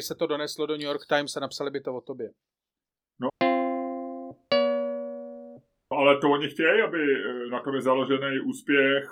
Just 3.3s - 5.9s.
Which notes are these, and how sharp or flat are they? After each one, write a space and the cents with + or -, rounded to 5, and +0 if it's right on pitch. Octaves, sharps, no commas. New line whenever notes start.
C4 +10 F4 -20
B3 -35 C#5 +40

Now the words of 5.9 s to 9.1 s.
ale to oni chtějí, aby na tom je založený úspěch,